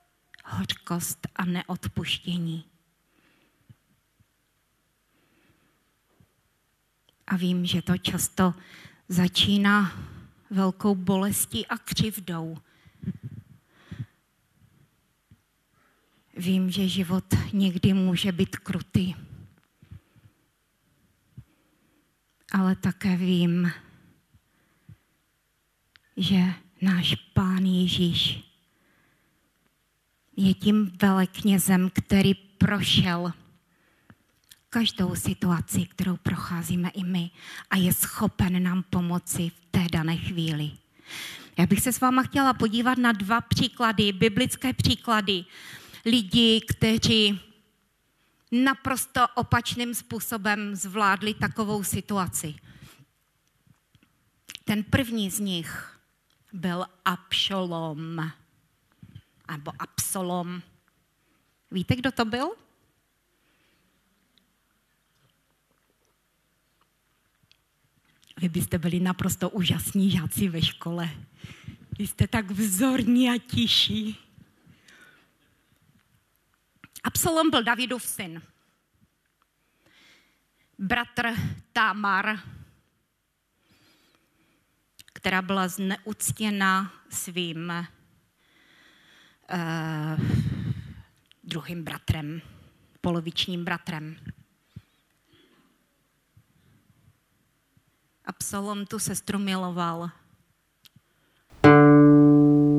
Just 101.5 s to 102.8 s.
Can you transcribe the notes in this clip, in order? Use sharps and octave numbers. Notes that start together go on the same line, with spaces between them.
D3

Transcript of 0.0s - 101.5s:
hořkost a neodpuštění. A vím, že to často začíná velkou bolestí a křivdou. Vím, že život někdy může být krutý. Ale také vím, že náš Pán Ježíš je tím veleknězem, který prošel každou situaci, kterou procházíme i my a je schopen nám pomoci v té dané chvíli. Já bych se s váma chtěla podívat na dva příklady, biblické příklady lidí, kteří naprosto opačným způsobem zvládli takovou situaci. Ten první z nich byl Abšolom. Nebo Absalom. Víte, kdo to byl? Vy byste byli naprosto úžasní žáci ve škole. Vy jste tak vzorní a tiší. Absalom byl Davidův syn. Bratr Tamar, která byla zneuctěna svým uh, druhým bratrem, polovičním bratrem. Absalom tu sestru miloval